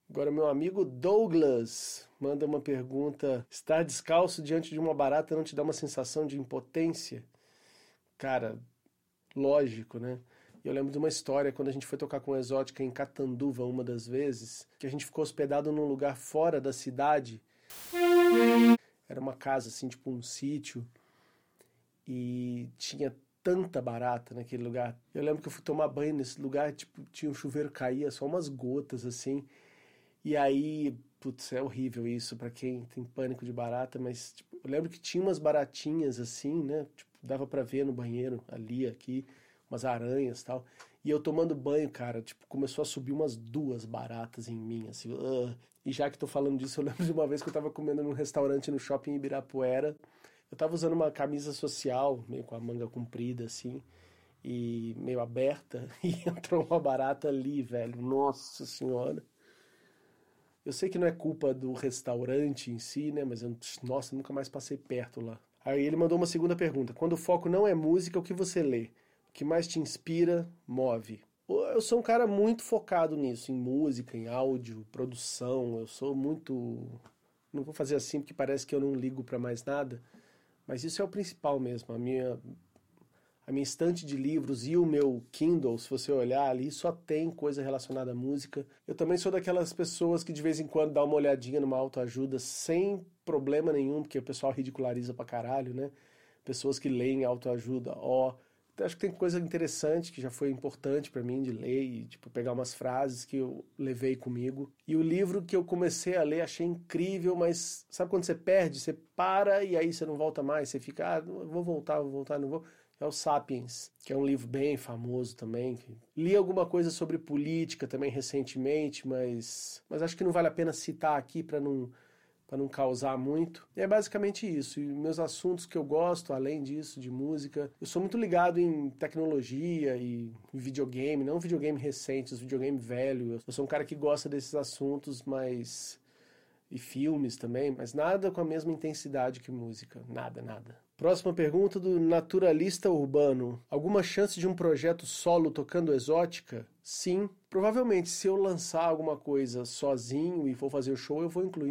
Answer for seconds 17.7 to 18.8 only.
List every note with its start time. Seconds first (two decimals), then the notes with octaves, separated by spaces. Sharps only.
17.92 F4
18.30 A#3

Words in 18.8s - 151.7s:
Era uma casa assim, tipo um sítio. E tinha tanta barata naquele lugar. Eu lembro que eu fui tomar banho nesse lugar, tipo, tinha um chuveiro caía só umas gotas assim. E aí, putz, é horrível isso para quem tem pânico de barata, mas tipo, eu lembro que tinha umas baratinhas assim, né? Tipo, dava para ver no banheiro ali, aqui umas aranhas tal. E eu tomando banho, cara, tipo, começou a subir umas duas baratas em mim, assim. Uh. E já que tô falando disso, eu lembro de uma vez que eu tava comendo num restaurante no shopping Ibirapuera. Eu tava usando uma camisa social, meio com a manga comprida, assim, e meio aberta, e entrou uma barata ali, velho. Nossa senhora. Eu sei que não é culpa do restaurante em si, né? Mas eu, nossa, nunca mais passei perto lá. Aí ele mandou uma segunda pergunta. Quando o foco não é música, o que você lê? que mais te inspira, move? Eu sou um cara muito focado nisso, em música, em áudio, produção. Eu sou muito. Não vou fazer assim porque parece que eu não ligo para mais nada, mas isso é o principal mesmo. A minha, a minha estante de livros e o meu Kindle, se você olhar ali, só tem coisa relacionada à música. Eu também sou daquelas pessoas que de vez em quando dá uma olhadinha numa autoajuda sem problema nenhum, porque o pessoal ridiculariza pra caralho, né? Pessoas que leem autoajuda, ó. Oh, acho que tem coisa interessante que já foi importante para mim de ler e tipo pegar umas frases que eu levei comigo. E o livro que eu comecei a ler achei incrível, mas sabe quando você perde, você para e aí você não volta mais, você fica, ah, vou voltar, vou voltar, não vou. É o Sapiens, que é um livro bem famoso também. Li alguma coisa sobre política também recentemente, mas mas acho que não vale a pena citar aqui para não para não causar muito. E é basicamente isso. E meus assuntos que eu gosto, além disso, de música, eu sou muito ligado em tecnologia e videogame, não videogame recente, os videogame velho. Eu sou um cara que gosta desses assuntos, mas e filmes também, mas nada com a mesma intensidade que música, nada, nada. Próxima pergunta do naturalista urbano. Alguma chance de um projeto solo tocando exótica? Sim. Provavelmente, se eu lançar alguma coisa sozinho e for fazer o show, eu vou incluir